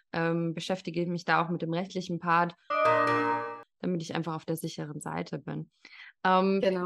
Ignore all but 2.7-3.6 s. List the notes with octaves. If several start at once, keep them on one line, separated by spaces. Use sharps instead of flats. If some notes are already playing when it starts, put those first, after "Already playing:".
Already playing: D4 D#5
A#2
A#2